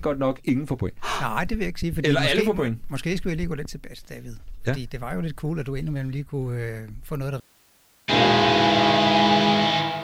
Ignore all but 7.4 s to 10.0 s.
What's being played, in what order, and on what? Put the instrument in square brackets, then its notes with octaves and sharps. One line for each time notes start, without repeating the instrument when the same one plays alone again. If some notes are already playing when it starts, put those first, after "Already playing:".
[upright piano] E1 A#1 [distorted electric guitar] D#3 C4 [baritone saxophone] E3 [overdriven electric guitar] G#3